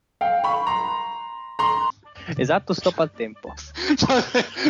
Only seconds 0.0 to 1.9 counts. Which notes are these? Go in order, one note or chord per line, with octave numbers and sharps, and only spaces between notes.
F5 G5
B5 C#6
A#5 C6
A#5 C6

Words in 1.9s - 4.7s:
Esatto, stop al tempo.